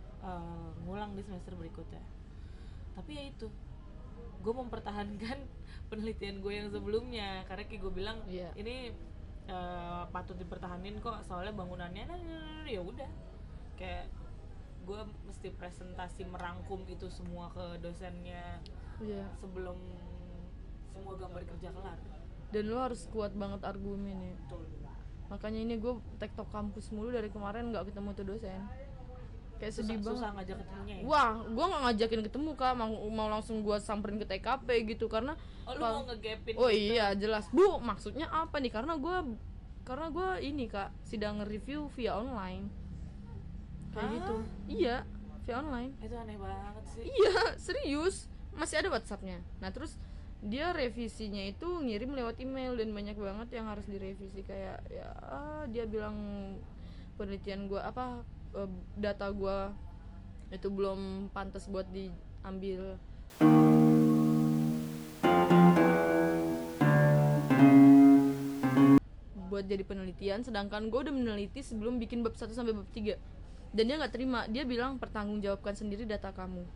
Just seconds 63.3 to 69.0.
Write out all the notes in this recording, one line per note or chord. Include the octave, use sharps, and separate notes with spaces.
D#2 D#3
F2 F3
F2 F3
E2 E3
D2 D3
C3
C#3
C3
C#3